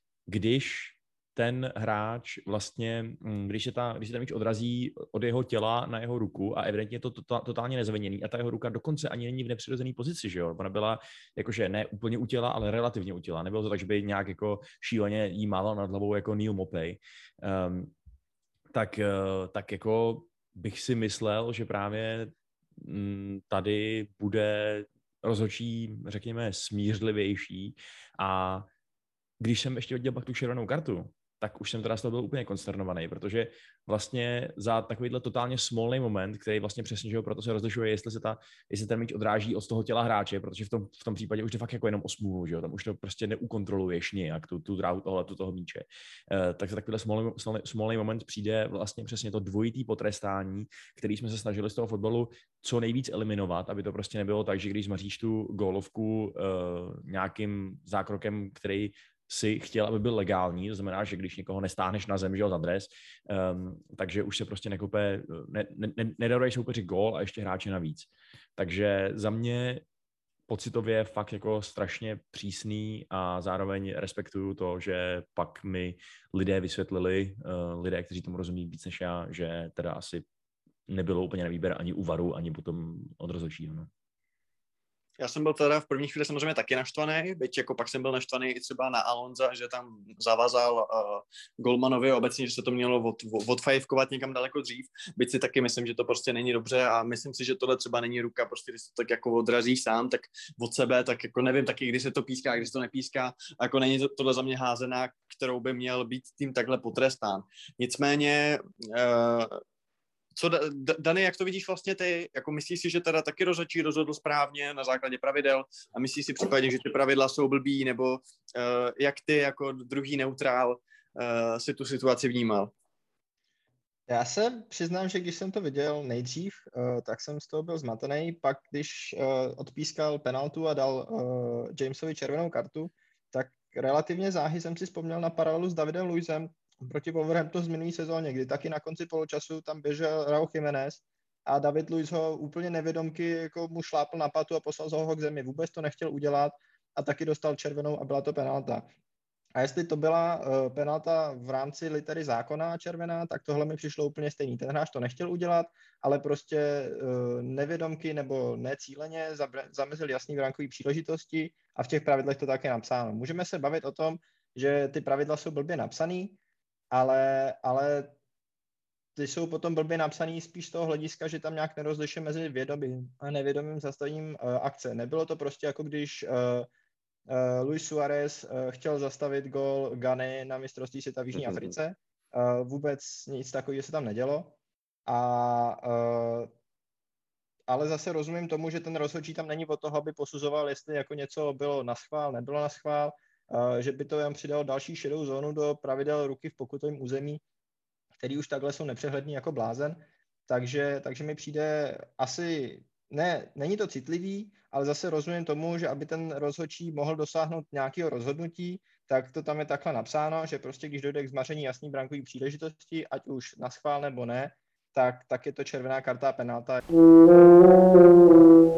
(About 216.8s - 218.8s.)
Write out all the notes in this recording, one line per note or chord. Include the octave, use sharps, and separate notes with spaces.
E3
F3
F#3
F3
E3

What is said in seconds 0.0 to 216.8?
když ten hráč vlastně, mm, když se, ta, když se ten míč odrazí od jeho těla na jeho ruku a evidentně je to tota, totálně nezveněný a ta jeho ruka dokonce ani není v nepřirozené pozici, že jo? Ona byla jakože ne úplně u těla, ale relativně u těla. Nebylo to tak, že by nějak jako šíleně jí mával nad hlavou jako Neil Mopey. Um, tak, uh, tak jako bych si myslel, že právě mm, tady bude rozhodčí, řekněme, smířlivější. A když jsem ještě viděl pak tu červenou kartu, tak už jsem teda z toho byl úplně konsternovaný, protože vlastně za takovýhle totálně smolný moment, který vlastně přesně, že proto se rozlišuje, jestli se ta, jestli ten míč odráží od toho těla hráče, protože v tom, v tom případě už je fakt jako jenom o že jo, tam už to prostě neukontroluješ nějak, tu, tu dráhu tohle, tu toho míče. E, tak za takovýhle smolný, smolný moment přijde vlastně přesně to dvojitý potrestání, který jsme se snažili z toho fotbalu co nejvíc eliminovat, aby to prostě nebylo tak, že když zmaříš tu gólovku e, nějakým zákrokem, který si chtěl, aby byl legální, to znamená, že když někoho nestáhneš na zem, že ho za dres, um, takže už se prostě nekope, ne, ne, ne, nedaruješ soupeři gól a ještě hráče navíc. Takže za mě pocitově fakt jako strašně přísný a zároveň respektuju to, že pak mi lidé vysvětlili, uh, lidé, kteří tomu rozumí víc než já, že teda asi nebylo úplně na výběr ani u varu, ani potom od rozhodčího. No. Já jsem byl teda v první chvíli samozřejmě taky naštvaný, byť jako pak jsem byl naštvaný i třeba na Alonza, že tam zavazal uh, Golmanovi obecně, že se to mělo od, odfajivkovat někam daleko dřív, byť si taky myslím, že to prostě není dobře a myslím si, že tohle třeba není ruka, prostě když se to tak jako odrazí sám, tak od sebe, tak jako nevím taky, kdy se to píská, kdy se to nepíská, jako není to, tohle za mě házená, kterou by měl být tým takhle potrestán. Nicméně uh, co, Dany, jak to vidíš vlastně ty? Jako myslíš si, že teda taky rozhodčí rozhodl správně na základě pravidel a myslíš si případně, že ty pravidla jsou blbý, nebo uh, jak ty jako druhý neutrál uh, si tu situaci vnímal? Já se přiznám, že když jsem to viděl nejdřív, uh, tak jsem z toho byl zmatený. Pak, když uh, odpískal penaltu a dal uh, Jamesovi červenou kartu, tak relativně záhy jsem si vzpomněl na paralelu s Davidem Luisem proti Wolverhamptonu z minulý sezóně, kdy taky na konci poločasu tam běžel Raúl Jiménez a David Luiz ho úplně nevědomky jako mu šlápl na patu a poslal ho k zemi. Vůbec to nechtěl udělat a taky dostal červenou a byla to penalta. A jestli to byla uh, penalta v rámci litery zákona červená, tak tohle mi přišlo úplně stejný. Ten hráč to nechtěl udělat, ale prostě uh, nevědomky nebo necíleně zamezil jasný vránkový příležitosti a v těch pravidlech to také napsáno. Můžeme se bavit o tom, že ty pravidla jsou blbě napsaný, ale, ale ty jsou potom blbě napsaný spíš z toho hlediska, že tam nějak nerozlišuje mezi vědomým a nevědomým zastavením uh, akce. Nebylo to prostě jako když uh, uh, Luis Suarez uh, chtěl zastavit gol Gany na mistrovství světa v Jižní mm-hmm. Africe. Uh, vůbec nic takového se tam nedělo. A uh, ale zase rozumím tomu, že ten rozhodčí tam není od toho, aby posuzoval, jestli jako něco bylo na schvál, nebylo na schvál, uh, že by to jen přidalo další šedou zónu do pravidel ruky v pokutovém území, který už takhle jsou nepřehledný jako blázen. Takže, takže mi přijde asi ne, není to citlivý, ale zase rozumím tomu, že aby ten rozhodčí mohl dosáhnout nějakého rozhodnutí, tak to tam je takhle napsáno, že prostě když dojde k zmaření jasný brankový příležitosti, ať už na schvál nebo ne, tak, tak je to červená karta a penalta.